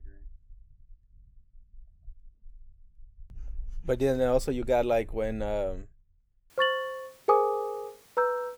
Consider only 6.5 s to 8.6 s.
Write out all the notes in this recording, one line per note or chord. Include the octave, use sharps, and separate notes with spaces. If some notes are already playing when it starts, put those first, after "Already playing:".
C5 C#6 A6 F#7
G#4 A#4 C5 G#5 D6 D#6
B4 A#5 E6 G6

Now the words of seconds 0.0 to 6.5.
agree. But then also you got like when um,